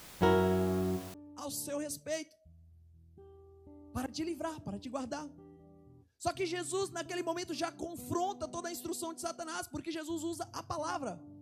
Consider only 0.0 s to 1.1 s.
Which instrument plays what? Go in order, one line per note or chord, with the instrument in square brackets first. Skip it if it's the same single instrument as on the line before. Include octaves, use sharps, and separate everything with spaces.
[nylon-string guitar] F#2 C#4 E4 F#4 A#4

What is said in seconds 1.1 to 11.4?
ao seu respeito para te livrar, para te guardar. Só que Jesus, naquele momento, já confronta toda a instrução de Satanás, porque Jesus usa a palavra.